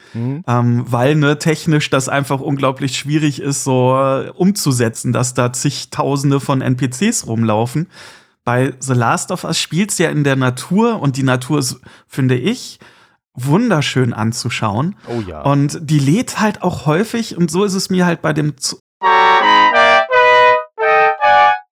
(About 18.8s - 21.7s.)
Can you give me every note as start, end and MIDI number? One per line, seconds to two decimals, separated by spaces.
19.03 19.36 55
19.03 19.36 66
19.03 19.36 67
19.03 19.36 69
19.03 19.36 73
19.03 19.36 82
19.40 19.66 56
19.40 19.66 60
19.40 19.66 63
19.40 19.66 82
19.40 19.66 83
19.72 19.98 58
19.72 19.98 74
19.72 19.98 76
19.72 19.98 79
20.11 20.55 71
20.11 20.55 75
20.79 21.09 69
20.79 21.09 75
20.79 21.09 79
21.21 21.50 74
21.21 21.50 78
21.21 21.50 80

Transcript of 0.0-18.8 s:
Mhm. Ähm, weil ne, technisch das einfach unglaublich schwierig ist, so äh, umzusetzen, dass da zigtausende von NPCs rumlaufen bei The Last of Us spielt's ja in der Natur und die Natur ist, finde ich, wunderschön anzuschauen. Oh ja. Und die lädt halt auch häufig, und so ist es mir halt bei dem